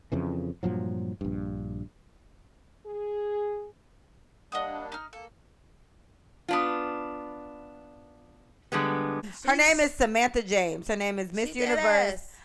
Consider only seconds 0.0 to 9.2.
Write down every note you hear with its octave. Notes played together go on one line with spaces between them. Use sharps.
F2 C#3 E3
G2 A#2 F3 F#3
A#1 G2
G#4
G3 A#3 D4 D#5 F#5 D#6
D#4 F6
A#3 A4
B3 D4 F4
D3 G3 G#3 B3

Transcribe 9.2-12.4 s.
Her name is Samantha James. Her name is Miss Universe.